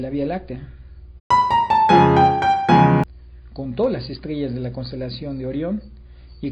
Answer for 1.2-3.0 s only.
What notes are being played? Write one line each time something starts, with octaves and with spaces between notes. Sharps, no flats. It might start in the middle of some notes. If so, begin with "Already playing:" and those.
B5
A#5
A5
F2 C#3 F3 G#3 G#5
G5
G5
E2 C#3 F3 G#3 G#5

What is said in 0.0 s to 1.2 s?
la Vía Láctea.